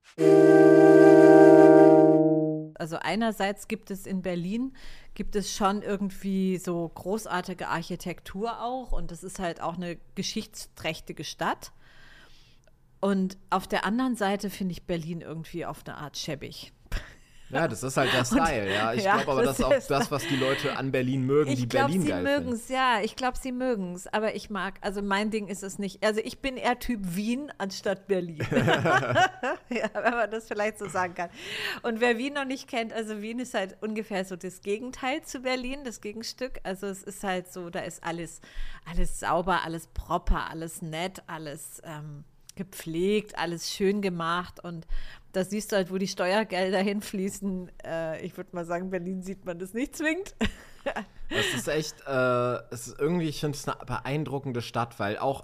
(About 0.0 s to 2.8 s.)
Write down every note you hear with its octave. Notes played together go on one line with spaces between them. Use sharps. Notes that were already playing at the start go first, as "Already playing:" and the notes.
D#3 E4 G4